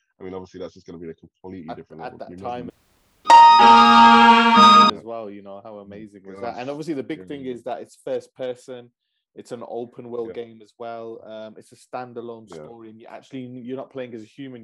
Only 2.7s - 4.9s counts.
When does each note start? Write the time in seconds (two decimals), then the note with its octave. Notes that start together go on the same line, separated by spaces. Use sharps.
3.30 A#5 D#6
3.59 A#3 A#4 G#5
4.57 G#3 D#6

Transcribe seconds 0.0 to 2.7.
I mean, obviously that's just going to be a completely at, different at that time